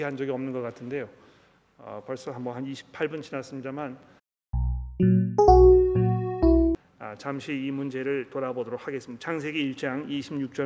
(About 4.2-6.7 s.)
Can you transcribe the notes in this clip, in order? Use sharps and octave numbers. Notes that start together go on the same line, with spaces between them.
B1
A#2 F#3
G#4
B1 F#4
A#2 F#3
B1 E4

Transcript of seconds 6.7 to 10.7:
아, 잠시 이 문제를 돌아보도록 하겠습니다. 창세기 1장 26절